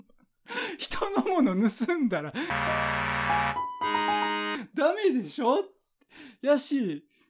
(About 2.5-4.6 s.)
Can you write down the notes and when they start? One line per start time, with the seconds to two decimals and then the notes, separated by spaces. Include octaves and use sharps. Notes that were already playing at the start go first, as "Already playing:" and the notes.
Already playing: D#2 C#3 G3 A#3
2.67 D#5
3.29 G#5
3.56 B5
3.81 G#3 D#4 G#4 B5
3.94 A#5
4.08 G#5
4.22 A#5